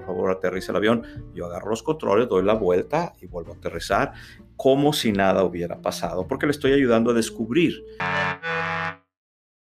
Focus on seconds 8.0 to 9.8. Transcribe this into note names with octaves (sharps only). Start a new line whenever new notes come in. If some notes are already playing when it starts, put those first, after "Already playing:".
Already playing: F#2 D3 F#3
D5
F#2 E3 B4